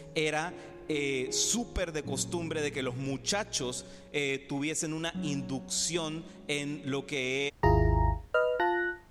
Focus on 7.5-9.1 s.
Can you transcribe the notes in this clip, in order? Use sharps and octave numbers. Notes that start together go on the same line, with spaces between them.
G#1 D#2 E4 F4 G#4 A#5
B4 D#5 F6
F4 A5 F#6 A#6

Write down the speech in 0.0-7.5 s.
era eh, súper de costumbre de que los muchachos eh, tuviesen una inducción en lo que